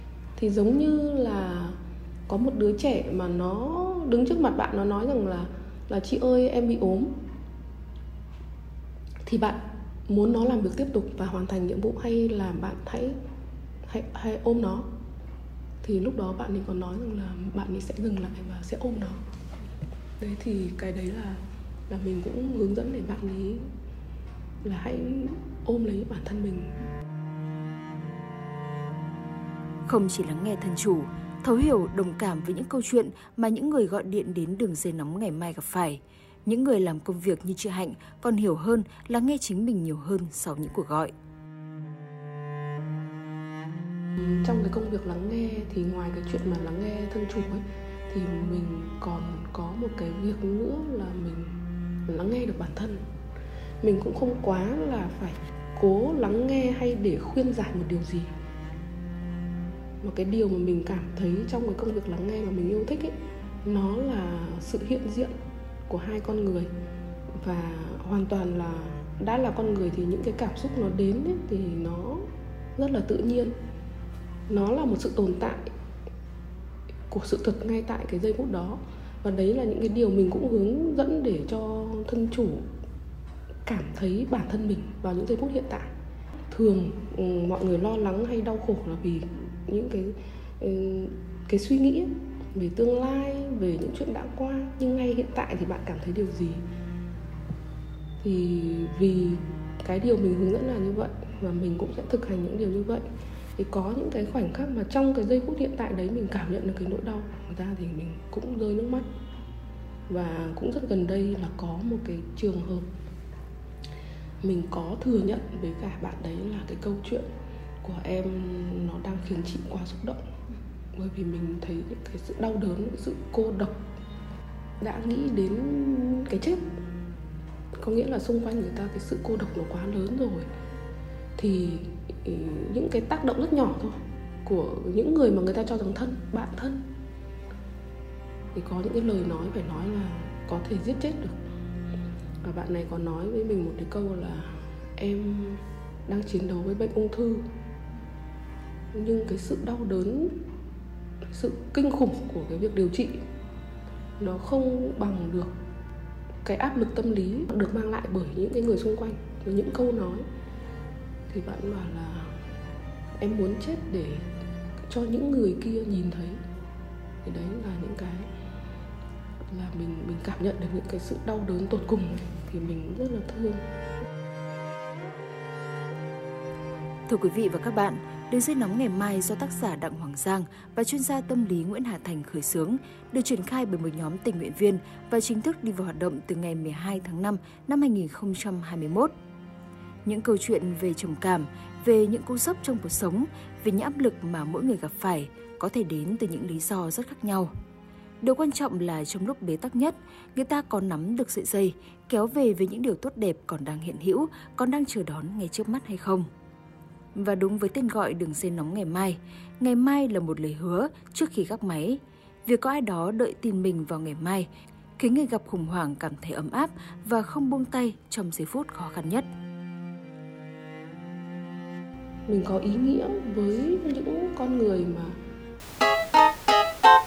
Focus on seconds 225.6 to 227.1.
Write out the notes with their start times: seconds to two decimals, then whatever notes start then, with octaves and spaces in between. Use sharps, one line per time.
225.81 G#4 C#5 E5
226.14 D#4 A4 D#5
226.48 G#4 D#5 E5
226.83 F#4 A4 C5